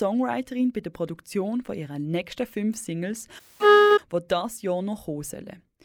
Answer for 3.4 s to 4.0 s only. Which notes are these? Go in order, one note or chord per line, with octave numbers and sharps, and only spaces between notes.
G#4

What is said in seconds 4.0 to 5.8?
die das Jahr noch kommen sollen.